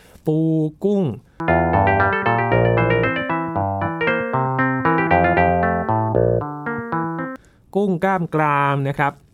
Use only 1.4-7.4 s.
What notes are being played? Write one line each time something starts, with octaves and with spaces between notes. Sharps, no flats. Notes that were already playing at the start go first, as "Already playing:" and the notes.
Already playing: E3
E2 F4
G2 A4
G4
G3
A4
A#2 A4
G4
A#1 A#4
D5
E3 C5
A#4
C4 C5
D5
E3 E5
G2
E3 D5
A#4
A#3 C5
C3
C4
E3 A#4
G4
F2 G4
F4
F2 G4
A3
A2
A#1
D3
A#3
E3
C4